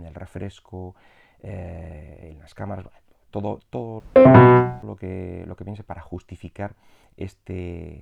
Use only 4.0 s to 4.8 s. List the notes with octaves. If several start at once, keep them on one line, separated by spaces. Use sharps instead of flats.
C4
C3
B2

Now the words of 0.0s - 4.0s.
el refresco, eh, en las cámaras, todo, todo